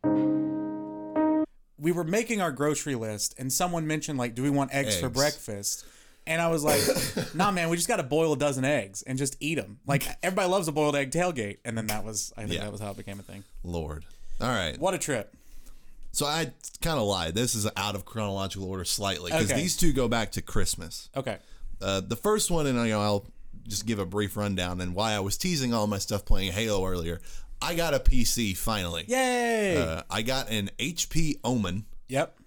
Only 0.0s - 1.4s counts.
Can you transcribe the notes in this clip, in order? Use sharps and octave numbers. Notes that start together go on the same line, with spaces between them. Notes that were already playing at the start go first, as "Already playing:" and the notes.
C#3 G#3 C4 D#4
D#4